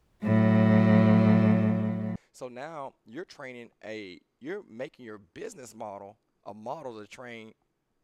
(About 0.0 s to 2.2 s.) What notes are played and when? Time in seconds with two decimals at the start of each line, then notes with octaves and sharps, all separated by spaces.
0.24 A2 F#3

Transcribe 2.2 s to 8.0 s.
So now you're training a you're making your business model a model to train